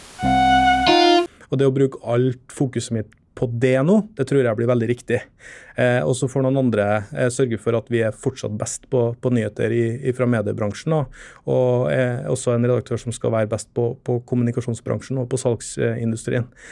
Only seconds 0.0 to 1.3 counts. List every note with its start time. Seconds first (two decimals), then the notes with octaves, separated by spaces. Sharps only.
0.23 C2 C4 F5 F#5
0.88 D#4 F4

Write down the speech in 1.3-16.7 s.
Og det å bruke alt fokuset mitt på det nå, det tror jeg blir veldig riktig. Eh, og så får noen andre eh, sørge for at vi er fortsatt best på, på nyheter i, i, fra mediebransjen. Og, og eh, også en redaktør som skal være best på, på kommunikasjonsbransjen og på salgsindustrien.